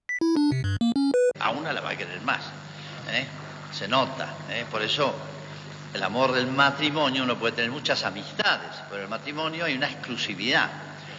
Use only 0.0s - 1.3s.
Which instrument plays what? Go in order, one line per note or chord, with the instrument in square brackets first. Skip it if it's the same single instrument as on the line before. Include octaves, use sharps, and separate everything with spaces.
[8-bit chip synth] B6
E4
D4
C3
G2
A#3
C#4
B4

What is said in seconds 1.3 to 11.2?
A una la va a querer más. ¿eh? Se nota. ¿eh? Por eso el amor del matrimonio uno puede tener muchas amistades, pero el matrimonio hay una exclusividad.